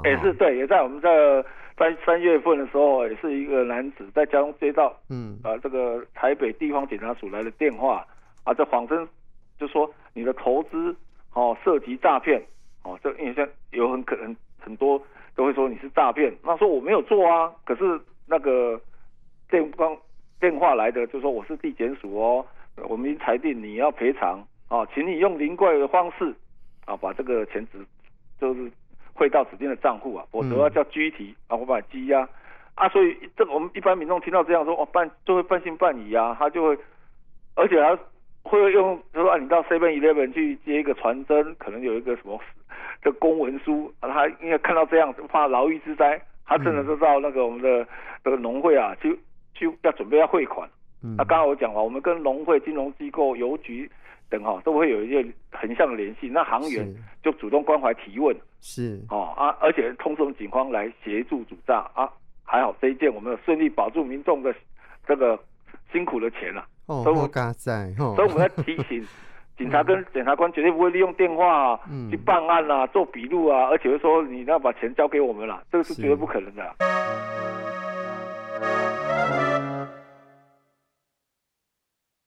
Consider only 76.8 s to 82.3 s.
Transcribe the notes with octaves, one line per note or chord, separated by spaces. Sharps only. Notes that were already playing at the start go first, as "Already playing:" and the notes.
Already playing: F#3 C#5 D#5
A2
F#3
F#3
A2
A2
F#3 C#5 D#5
D2
E5
F5
C#3 E5
F5
D5 E5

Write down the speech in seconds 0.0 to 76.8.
也是对，也在我们这三三月份的时候，也是一个男子在家中接到，嗯，啊，这个台北地方检察署来的电话，啊，这谎称就说你的投资哦涉及诈骗，哦，这因为现在有很可能很多都会说你是诈骗。那说我没有做啊，可是那个电光电话来的就说我是地检署哦，我们已经裁定你要赔偿哦，请你用临柜的方式啊把这个钱只就是汇到指定的账户啊，否则要叫拘提啊，我把它羁押啊。所以这个我们一般民众听到这样说哦，半就会半信半疑啊，他就会而且他。会用，就说啊，你到 Seven Eleven 去接一个传真，可能有一个什么 这公文书啊，他因为看到这样，怕牢狱之灾，他真的是到那个我们的这个农会啊，去去要准备要汇款。那刚刚我讲了，我们跟农会、金融机构、邮局等哈，都会有一些横向的联系。那航员就主动关怀提问，是哦啊，而且通知我们警方来协助主炸啊。还好这一件，我们有顺利保住民众的这个辛苦的钱了。哦，所以我在，所以我们要提醒警察跟检察官绝对不会利用电话啊去办案啊、做笔录啊，而且会说你要把钱交给我们了，这个是绝对不可能的。